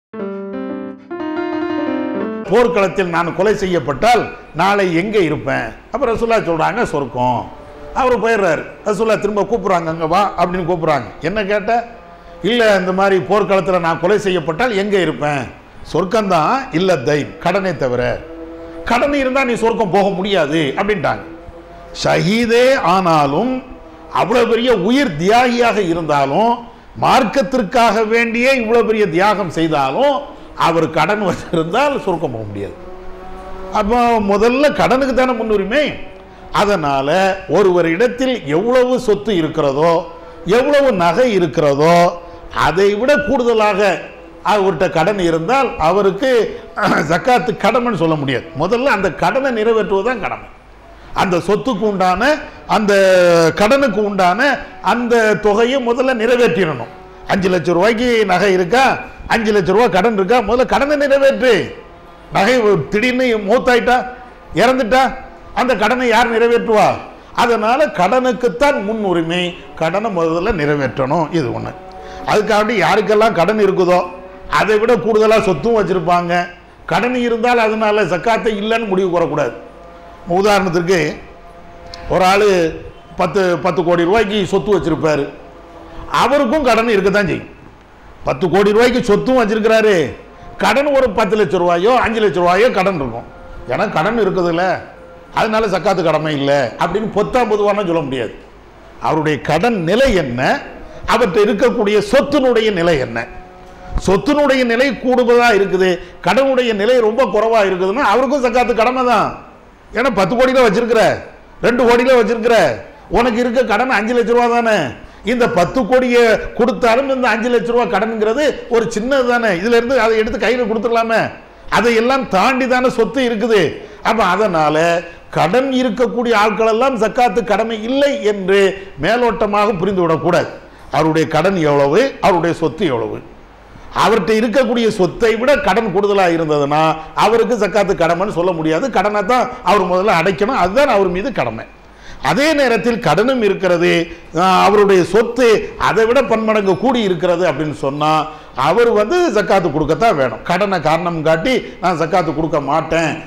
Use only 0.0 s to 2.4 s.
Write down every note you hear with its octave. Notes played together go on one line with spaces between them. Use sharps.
A3
G3
C4
D4
F4
D#4
F4
D#4
F4
D#4
D4
C4
G3
A3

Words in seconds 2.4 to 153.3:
போர்க்களத்தில் நான் கொலை செய்யப்பட்டால் நாளை எங்கே இருப்பேன்? அப்போ ரசூல்லா சொல்கிறாங்க சொர்க்கம். அவர் போயிடுறாரு. ரசூல்லா திரும்ப கூப்பிட்றாங்க அங்கே வா அப்படின்னு கூப்பிட்றாங்க. என்ன கேட்ட? இல்லை இந்த மாதிரி போர்க்களத்தில் நான் கொலை செய்யப்பட்டால் எங்கே இருப்பேன்? சொர்க்கம்தான் இல்லை தை கடனை தவிர. கடன் இருந்தால் நீ சொர்க்கம் போக முடியாது அப்படின்ட்டாங்க. ஷஹீதே ஆனாலும் அவ்வளோ பெரிய உயிர் தியாகியாக இருந்தாலும் மார்க்கத்திற்காக வேண்டியே இவ்வளோ பெரிய தியாகம் செய்தாலும் அவர் கடன் வச்சிருந்தால் சொர்க்கம் போக முடியாது. அப்போ முதல்ல கடனுக்கு தானே முன்னுரிமை? அதனால் ஒருவர் இடத்தில் எவ்வளவு சொத்து இருக்கிறதோ எவ்வளவு நகை இருக்கிறதோ அதை விட கூடுதலாக அவர்கிட்ட கடன் இருந்தால் அவருக்கு ஜக்காத்து கடமைன்னு சொல்ல முடியாது. முதல்ல அந்த கடனை நிறைவேற்றுவது தான் கடமை. அந்த சொத்துக்கு உண்டான அந்த கடனுக்கு உண்டான அந்த தொகையை முதல்ல நிறைவேற்றிடணும். அஞ்சு லட்ச ரூபாய்க்கு நகை இருக்கா? அஞ்சு லட்சம் ரூபாய் கடன் இருக்கா? முதல்ல கடனை நிறைவேற்று. நகை திடீர்னு மூத்தாயிட்டா? இறந்துட்டா? அந்த கடனை யார் நிறைவேற்றுவா? அதனால கடனுக்குத்தான் முன்னுரிமை கடனை முதல்ல நிறைவேற்றணும். இது ஒன்று அதுக்காண்டி யாருக்கெல்லாம் கடன் இருக்குதோ அதை விட கூடுதலாக சொத்தும் வச்சுருப்பாங்க. கடன் இருந்தால் அதனால் சக்காத்தை இல்லைன்னு முடிவு கூறக்கூடாது. உதாரணத்துக்கு ஒரு ஆள் பத்து பத்து கோடி ரூபாய்க்கு சொத்து வச்சுருப்பார். அவருக்கும் கடன் இருக்க தான் செய்யும். பத்து கோடி ரூபாய்க்கு சொத்தும் வச்சிருக்கிறாரு. கடன் ஒரு பத்து லட்ச ரூபாயோ அஞ்சு லட்ச ரூபாயோ கடன் இருக்கும். ஏன்னா கடன் இருக்குதுல்ல. அதனால சக்காத்து கடமை இல்லை அப்படின்னு பொத்தாம் பொதுவான சொல்ல முடியாது. அவருடைய கடன் நிலை என்ன? அவற்றை இருக்கக்கூடிய சொத்தினுடைய நிலை என்ன? சொத்தினுடைய நிலை கூடுவதா இருக்குது கடனுடைய நிலை ரொம்ப குறைவா இருக்குதுன்னா அவருக்கும் சக்காத்து கடமை தான். ஏன்னா பத்து கோடியில வச்சிருக்கிற ரெண்டு கோடியில வச்சிருக்கிற உனக்கு இருக்க கடன் அஞ்சு லட்ச ரூபா தானே. இந்த பத்து கோடியை கொடுத்தாலும் இந்த அஞ்சு லட்ச ரூபா கடன்ங்கிறது ஒரு சின்னது தானே. இதுல இருந்து அதை எடுத்து கையில் கொடுத்துடலாமே. அதையெல்லாம் தாண்டி தானே சொத்து இருக்குது. அப்போ அதனால கடன் இருக்கக்கூடிய ஆட்கள் எல்லாம் சக்காத்து கடமை இல்லை என்று மேலோட்டமாக புரிந்துவிடக்கூடாது. அவருடைய கடன் எவ்வளவு? அவருடைய சொத்து எவ்வளவு? அவர்கிட்ட இருக்கக்கூடிய சொத்தை விட கடன் கூடுதலாக இருந்ததுன்னா அவருக்கு சக்காத்து கடமைன்னு சொல்ல முடியாது. கடனை தான் அவர் முதல்ல அடைக்கணும். அதுதான் அவர் மீது கடமை. அதே நேரத்தில் கடனும் இருக்கிறது. அவருடைய சொத்து அதை விட பன்மடங்கு கூடி இருக்கிறது அப்படின்னு சொன்னால் அவர் வந்து சக்காத்து கொடுக்கத்தான் வேணும். கடனை காரணம் காட்டி நான் சக்காத்து கொடுக்க மாட்டேன்